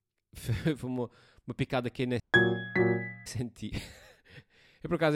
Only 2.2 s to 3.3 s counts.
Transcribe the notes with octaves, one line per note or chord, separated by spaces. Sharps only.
A#2 F#3 G#6
A#2 F#3 B6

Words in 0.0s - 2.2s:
Foi, foi uma, uma picada que eu nem